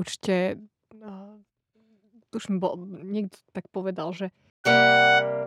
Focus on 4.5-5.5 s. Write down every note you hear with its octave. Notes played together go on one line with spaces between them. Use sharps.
C3 G3 A#3 F#5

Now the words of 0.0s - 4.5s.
Určite, uh, tuším, bol, niekto tak povedal, že